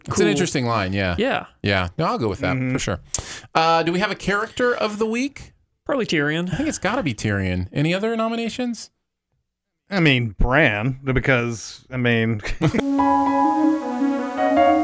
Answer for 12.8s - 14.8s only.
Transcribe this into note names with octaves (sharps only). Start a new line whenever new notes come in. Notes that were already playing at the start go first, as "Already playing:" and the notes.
Already playing: C#4
G#5 B5
C#4 G#5 B5
D#4
C#4
B3
C#4
B3
C#4 D#5 F#5
C#4
D#4 C#5 F5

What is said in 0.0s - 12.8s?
It's an interesting line. Yeah. Yeah, Yeah. No, I'll go with that Mm-hmm. for sure. Uh, do we have a character of the week? probably Tyrion. I think it's got to be Tyrion. Any other nominations? I mean, Bran, because I mean,